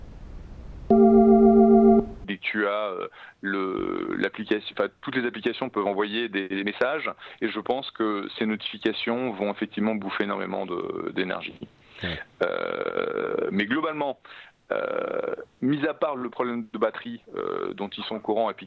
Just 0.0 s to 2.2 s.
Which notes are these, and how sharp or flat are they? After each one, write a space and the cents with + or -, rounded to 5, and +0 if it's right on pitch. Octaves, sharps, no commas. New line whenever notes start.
A3 +30 G4 +0 F5 -15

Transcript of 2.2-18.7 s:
dès que tu as euh, le l'application, enfin toutes les applications peuvent envoyer des, des, messages. Et je pense que ces notifications vont effectivement bouffer énormément de, d'énergie. Mais globalement, euh, mis à part le problème de batterie euh, dont ils sont courants et puis